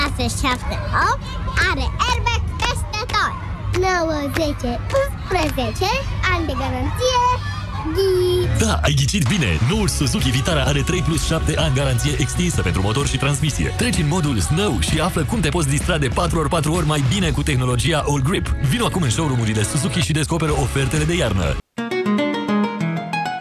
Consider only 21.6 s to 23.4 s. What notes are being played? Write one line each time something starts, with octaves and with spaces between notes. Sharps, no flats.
A#3
F#4
G#3
D4
A#4
G#3
A#4
E3
F5
G#5
F#5